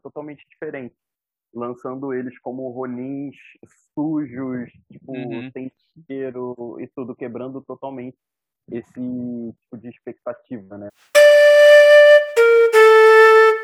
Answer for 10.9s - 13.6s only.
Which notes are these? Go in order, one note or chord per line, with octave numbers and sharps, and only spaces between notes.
D5
A#4
A4